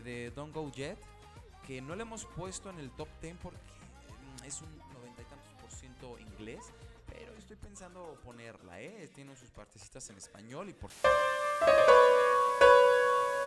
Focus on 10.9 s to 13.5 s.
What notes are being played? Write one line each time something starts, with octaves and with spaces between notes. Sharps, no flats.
C5 D5
E5
C#5 D#5
C5 D5
B4 C#5
B4 C#5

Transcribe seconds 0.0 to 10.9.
de Don't Go Jet. Que no la hemos puesto en el top 10 porque mm, es un noventa y tantos por ciento inglés. Pero estoy pensando ponerla, ¿eh? Tiene sus partecitas en español y por